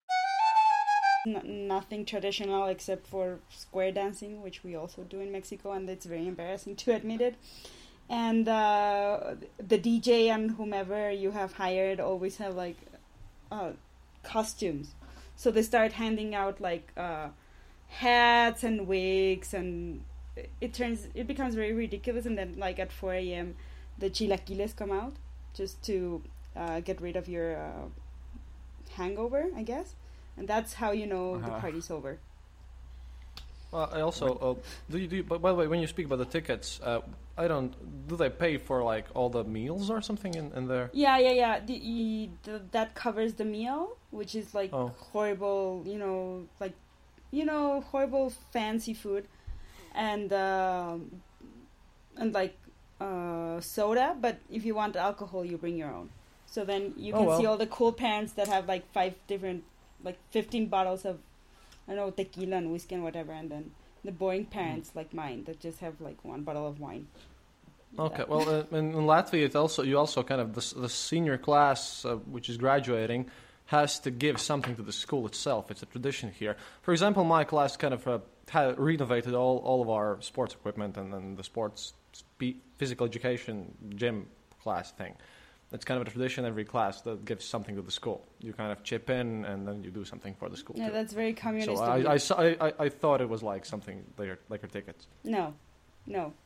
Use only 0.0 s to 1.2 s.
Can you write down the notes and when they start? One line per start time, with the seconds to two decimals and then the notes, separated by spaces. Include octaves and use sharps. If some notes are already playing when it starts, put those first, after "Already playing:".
0.09 F#5
0.23 G5
0.39 A5
0.54 A5
0.70 G#5
0.86 G#5
1.01 G5